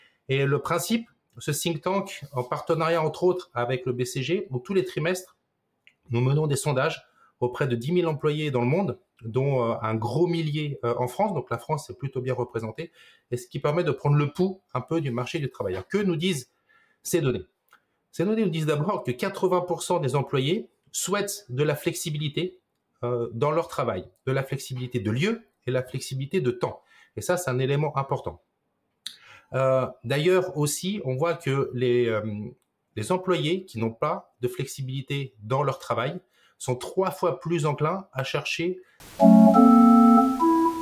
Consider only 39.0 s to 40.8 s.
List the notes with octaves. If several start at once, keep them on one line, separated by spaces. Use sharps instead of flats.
F#3 A3 C#4
A#3 C4 A4
E4